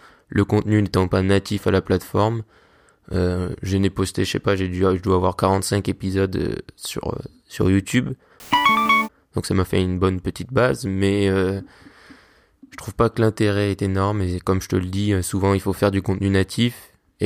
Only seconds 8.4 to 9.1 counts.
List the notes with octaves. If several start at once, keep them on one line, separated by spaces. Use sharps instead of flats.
D4 B5
A3 C#6
D6
D4 C#6